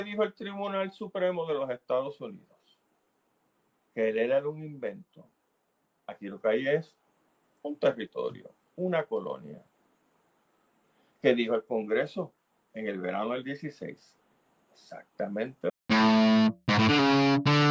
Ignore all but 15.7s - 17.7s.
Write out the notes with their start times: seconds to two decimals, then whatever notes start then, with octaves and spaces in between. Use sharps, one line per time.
15.91 A2
16.68 G#2
16.78 A2
16.88 D3
16.98 C#3
17.46 D3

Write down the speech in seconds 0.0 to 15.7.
dijo el Tribunal Supremo de los Estados Unidos? Que él era un invento Aquí lo que hay es un territorio, una colonia. ¿Qué dijo el Congreso en el verano del 16? Exactamente